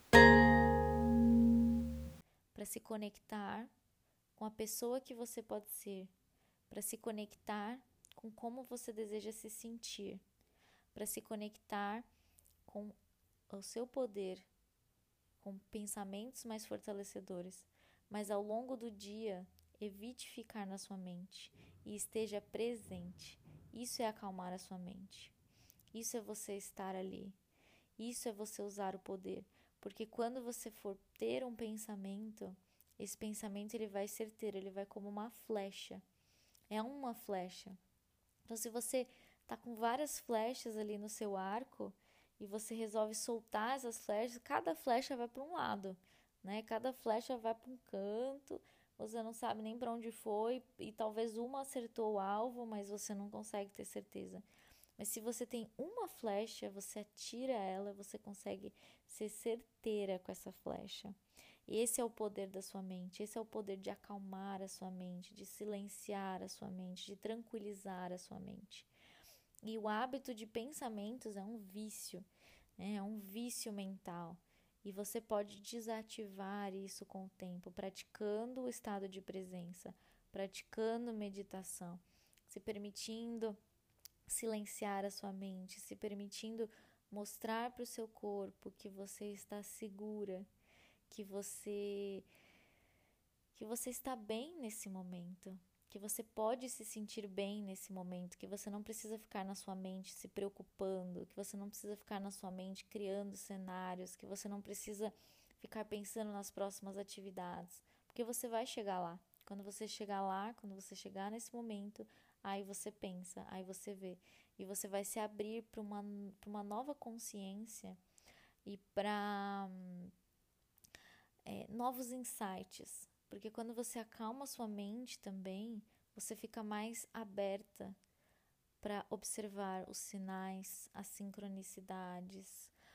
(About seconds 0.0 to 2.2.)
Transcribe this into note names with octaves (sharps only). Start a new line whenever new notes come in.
D2 A#3 G#4 C5 A#5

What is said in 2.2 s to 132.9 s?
para se conectar com a pessoa que você pode ser, para se conectar com como você deseja se sentir, para se conectar com o seu poder com pensamentos mais fortalecedores, mas ao longo do dia, evite ficar na sua mente e esteja presente. Isso é acalmar a sua mente. Isso é você estar ali. Isso é você usar o poder, porque quando você for ter um pensamento, esse pensamento ele vai certeiro, ele vai como uma flecha. É uma flecha. Então se você tá com várias flechas ali no seu arco, e você resolve soltar essas flechas, cada flecha vai para um lado, né? Cada flecha vai para um canto, você não sabe nem para onde foi e talvez uma acertou o alvo, mas você não consegue ter certeza. Mas se você tem uma flecha, você atira ela, você consegue ser certeira com essa flecha. Esse é o poder da sua mente, esse é o poder de acalmar a sua mente, de silenciar a sua mente, de tranquilizar a sua mente. E o hábito de pensamentos é um vício, né? é um vício mental. E você pode desativar isso com o tempo, praticando o estado de presença, praticando meditação, se permitindo silenciar a sua mente, se permitindo mostrar para o seu corpo que você está segura, que você que você está bem nesse momento, que você pode se sentir bem nesse momento, que você não precisa ficar na sua mente se preocupando, que você não precisa ficar na sua mente criando cenários, que você não precisa ficar pensando nas próximas atividades, porque você vai chegar lá. Quando você chegar lá, quando você chegar nesse momento, aí você pensa, aí você vê, e você vai se abrir para uma, uma nova consciência e para é, novos insights, porque quando você acalma sua mente também, você fica mais aberta para observar os sinais, as sincronicidades,